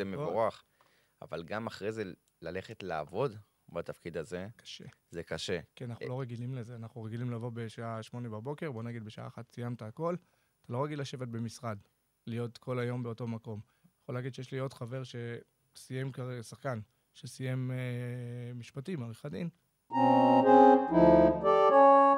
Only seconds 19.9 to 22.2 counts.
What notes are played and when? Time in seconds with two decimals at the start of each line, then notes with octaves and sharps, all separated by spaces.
19.92 B2 C4 C#4 A#5
20.43 C4 C#4 G#4 C5
20.90 D2 F3 D#4 E4
21.44 G4 A4 D5
21.70 C#4 C#5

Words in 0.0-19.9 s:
מבורך. אבל גם אחרי זה ללכת לעבוד בתפקיד הזה, קשה. זה קשה. כי אנחנו לא רגילים לזה, אנחנו רגילים לבוא בשעה שמונה בבוקר, בוא נגיד בשעה אחת סיימת הכל, אתה לא רגיל לשבת במשרד, להיות כל היום באותו מקום. יכול להגיד שיש לי עוד חבר שסיים כרגע, שחקן, שסיים אה, משפטים, עריכת דין,